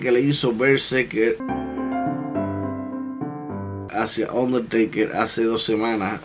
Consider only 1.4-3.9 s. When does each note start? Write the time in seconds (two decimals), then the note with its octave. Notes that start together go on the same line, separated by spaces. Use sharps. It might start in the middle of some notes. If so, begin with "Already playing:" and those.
Already playing: C4
1.48 D2 G5
1.77 C4
1.92 F5
2.06 D3
2.35 G2 E5
2.63 C4
2.92 C4
3.21 D3
3.49 G2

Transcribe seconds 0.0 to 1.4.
que le hizo Berserker